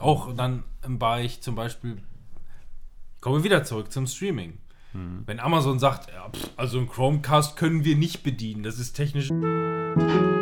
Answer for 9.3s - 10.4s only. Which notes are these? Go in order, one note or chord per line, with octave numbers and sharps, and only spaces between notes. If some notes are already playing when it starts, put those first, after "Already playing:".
Already playing: E3
A4
E3 G#4
F#3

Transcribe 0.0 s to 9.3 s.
Auch dann im Bereich zum Beispiel, kommen wir wieder zurück zum Streaming. Mhm. Wenn Amazon sagt, ja, pff, also ein Chromecast können wir nicht bedienen, das ist technisch